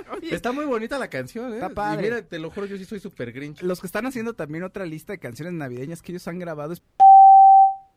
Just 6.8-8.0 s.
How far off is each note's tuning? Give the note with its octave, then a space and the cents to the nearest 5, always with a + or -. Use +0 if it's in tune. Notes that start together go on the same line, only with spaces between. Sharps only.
G5 -15